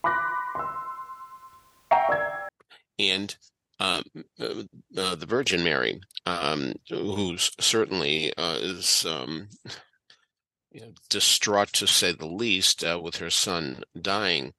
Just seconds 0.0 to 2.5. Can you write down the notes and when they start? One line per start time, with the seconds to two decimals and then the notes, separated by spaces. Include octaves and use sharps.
0.04 B5 C6 D6 F#6 A#6
0.55 C6 E6
1.91 E5 F#5 G5 A#5 C#6 C7
2.09 D5 E6 G#6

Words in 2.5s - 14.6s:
and uh, uh, uh the Virgin Mary, um, who's certainly uh, is um, you know, distraught to say the least uh, with her son dying.